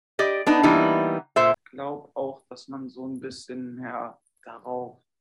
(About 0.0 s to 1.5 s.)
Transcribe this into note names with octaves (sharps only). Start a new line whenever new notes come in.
G4 D5 D#5
B3 D4 D#4
E3 G3 A#3 B3 D#4
A#2 C5 E5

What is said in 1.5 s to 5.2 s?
glaube auch, dass man so ein bisschen mehr darauf